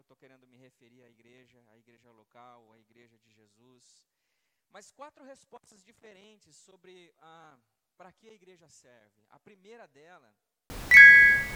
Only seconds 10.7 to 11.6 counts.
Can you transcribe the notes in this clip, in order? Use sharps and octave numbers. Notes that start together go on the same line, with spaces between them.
G#6 B6 C#7